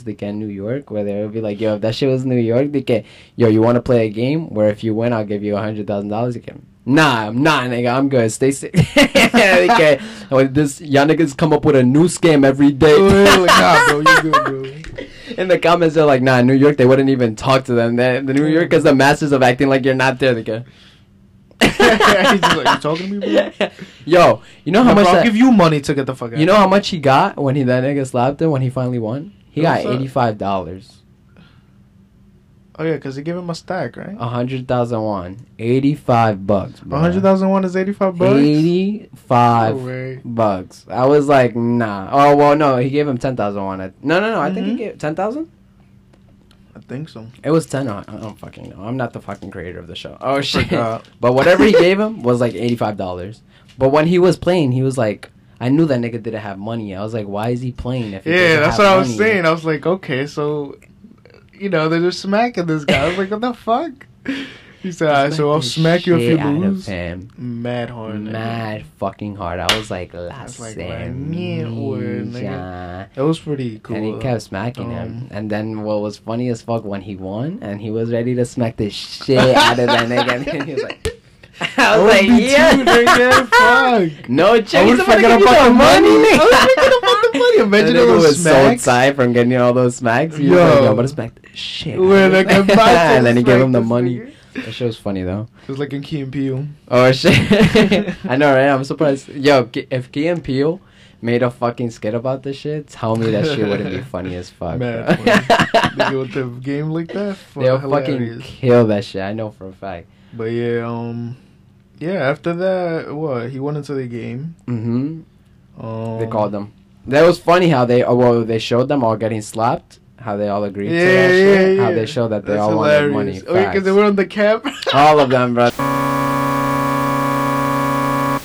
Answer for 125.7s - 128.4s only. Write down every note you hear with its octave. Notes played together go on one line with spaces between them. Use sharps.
C#3 B3 C#4 D5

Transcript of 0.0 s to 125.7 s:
They in New York where they would be like, "Yo, if that shit was New York, they get, yo, you want to play a game where if you win, I'll give you a hundred thousand dollars." You can. Nah, I'm not, nigga. I'm good. Stay safe. okay. When this y'all niggas come up with a new scam every day. Oh, like, nah, bro, you good, bro. In the comments, they're like, "Nah, New York, they wouldn't even talk to them. They, the New York is the masters of acting like you're not there." They go. He's just like, you talking to me, bro? Yo, you know how Nah, much bro, I'll that, give you money to get the fuck out. You know how much he got when he that nigga slapped him when he finally won? He got What's up? eighty five dollars. Oh yeah, because he gave him a stack, right? A hundred thousand one. Eighty five bucks, bro. A hundred thousand one is eighty five bucks. Eighty five No way. bucks. I was like, nah. Oh well no, he gave him ten thousand one. I- No no no, I think he Mhm. gave ten thousand? I think so. It was ten. I don't fucking know. I'm not the fucking creator of the show. Oh shit. but whatever he gave him was like eighty five dollars. But when he was playing, he was like I knew that nigga didn't have money. I was like, why is he playing if he Yeah, that's what I was saying. I was like, okay, so you know they're just smacking this guy. I was like, what the fuck? He said, all right, so I'll Smack smack you if you shit out of lose. him. Mad hard, nigga. mad fucking hard. I was like, La That's like my mean word, nigga. Semilla. That was pretty cool. And he kept smacking him. Um, And then what was funny as fuck when he won and he was ready to smack the shit out of that nigga. And he was like, I was like, yeah. nigga, fuck. No, check. He's was about to give you the money. money. I was forgetting about the money. Imagine That all nigga those was so smacks. from getting all those smacks. He was Yo. like, yo, I'm gonna smack the shit. out When of I him." get back to and then he gave him the money. nigga. That shit was funny though. It was like in Key and Peele. Oh shit! I know, right? I'm surprised. Yo, if Key and Peele made a fucking skit about this shit, tell me that shit wouldn't be funny as fuck. Mad bro. funny. They go with the game like that. They'll Fuck, fucking kill that shit. I know for a fact. But yeah, um, yeah. After that, what he went into the game. Mm-hmm. Um, They called them. That was funny how they oh, well they showed them all getting slapped. How they all agreed Yeah, to that yeah, shit. yeah. How they showed that they That's all wanted money. hilarious. Oh, because Facts. they were on the cap. all of them, bro.